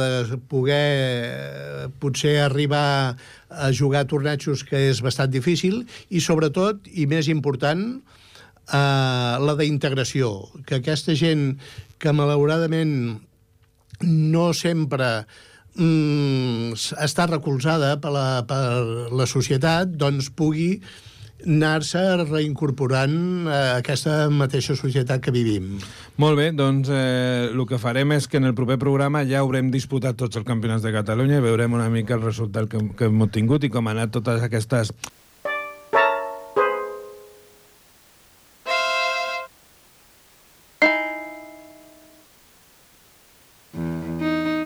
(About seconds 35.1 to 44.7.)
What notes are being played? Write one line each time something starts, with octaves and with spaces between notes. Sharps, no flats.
D5
A4 A#4 C#5 E5 A5 A#5
G#4 B4 C5
C5 E5 F5
D#4 E4 G#5 C7
E2
D#4